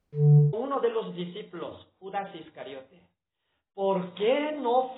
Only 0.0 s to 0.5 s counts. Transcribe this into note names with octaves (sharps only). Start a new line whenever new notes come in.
D3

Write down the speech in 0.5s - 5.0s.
uno de los discípulos, Judas Iscariote, ¿por qué no